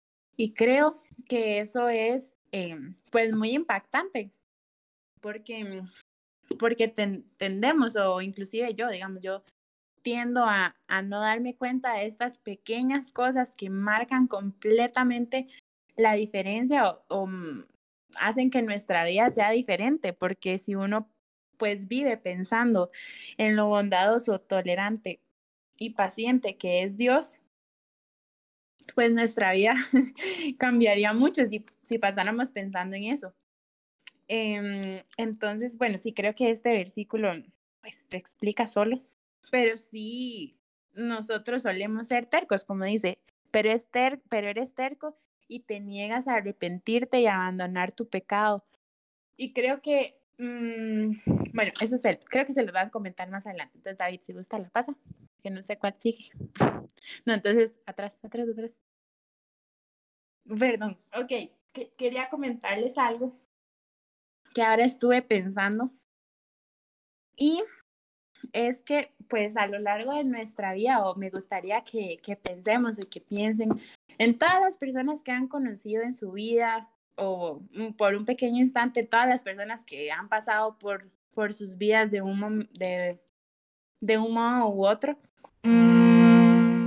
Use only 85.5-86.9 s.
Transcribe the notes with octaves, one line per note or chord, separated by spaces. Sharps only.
F3 A#3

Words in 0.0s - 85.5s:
Y creo que eso es, em, pues, muy impactante, porque, porque tendemos, o inclusive yo, digamos, yo tiendo a, a no darme cuenta de estas pequeñas cosas que marcan completamente la diferencia o, mm, hacen que nuestra vida sea diferente, porque si uno pues vive pensando en lo bondadoso, tolerante y paciente que es Dios, pues nuestra vida cambiaría mucho si, si pasáramos pensando en eso. Eh, entonces, bueno, sí creo que este versículo pues te explica solo pero sí, nosotros solemos ser tercos, como dice, pero, es ter pero eres terco y te niegas a arrepentirte y abandonar tu pecado. Y creo que, mmm, bueno, eso es el, creo que se lo vas a comentar más adelante. Entonces, David, si gusta, la pasa, que no sé cuál sigue. No, entonces, atrás, atrás, atrás. Perdón, ok, que, quería comentarles algo que ahora estuve pensando. Y es que pues a lo largo de nuestra vida, o me gustaría que, que pensemos y que piensen en todas las personas que han conocido en su vida, o por un pequeño instante, todas las personas que han pasado por, por sus vidas de un, de, de un modo u otro.